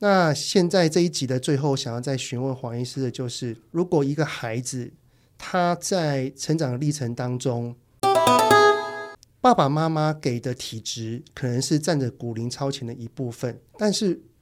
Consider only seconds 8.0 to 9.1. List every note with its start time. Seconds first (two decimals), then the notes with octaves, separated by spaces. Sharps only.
8.03 G4
8.15 E4
8.27 B3
8.39 A4
8.50 G#4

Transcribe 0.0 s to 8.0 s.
那现在这一集的最后，想要再询问黄医师的就是：如果一个孩子他在成长的历程当中，